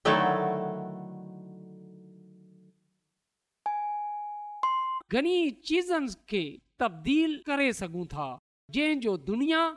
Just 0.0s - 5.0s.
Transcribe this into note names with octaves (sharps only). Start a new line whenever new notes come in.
D3 D#3 F#3 A3 E4
G#5
C6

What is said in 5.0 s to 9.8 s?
घणी चीज़नि खे तब्दील करे सघूं था जंहिंजो दुनिया